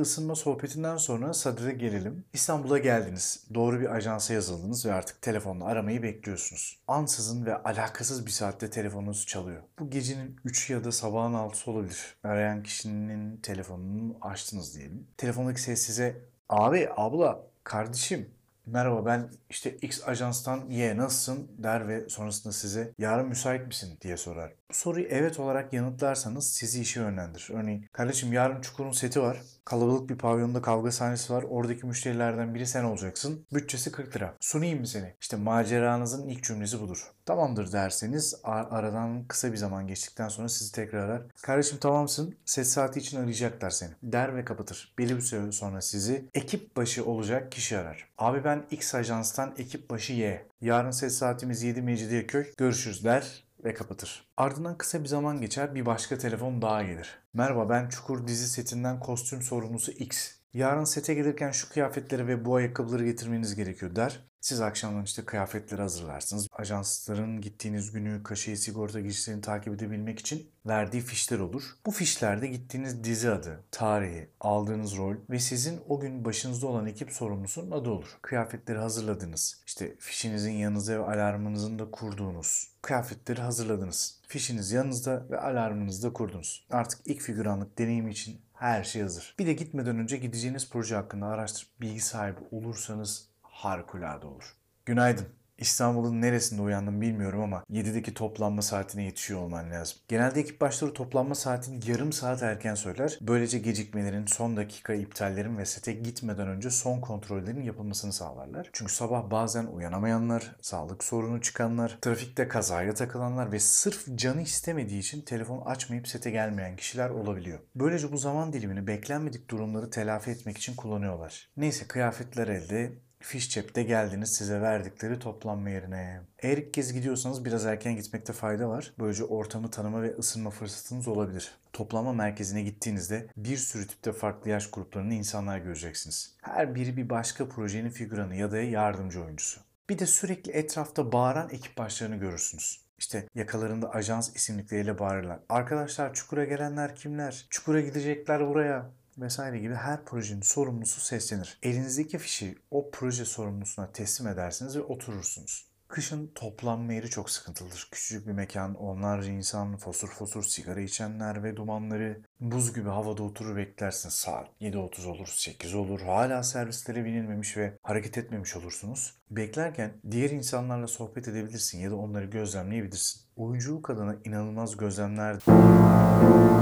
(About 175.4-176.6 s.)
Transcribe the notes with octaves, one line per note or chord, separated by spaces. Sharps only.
A#1 A2 F3 A#3
A#1 A2 F3 A#3